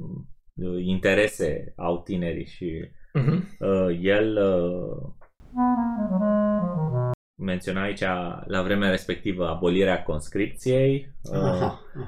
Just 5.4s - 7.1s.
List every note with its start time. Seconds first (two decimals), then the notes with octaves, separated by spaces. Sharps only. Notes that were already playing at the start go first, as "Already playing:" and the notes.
5.54 B3
5.76 A#3
5.97 G#3
6.08 F#3
6.19 G#3
6.60 F3
6.75 D#3
6.89 B2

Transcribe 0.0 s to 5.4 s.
uh, interese au tinerii și Mhm. uh, el uh,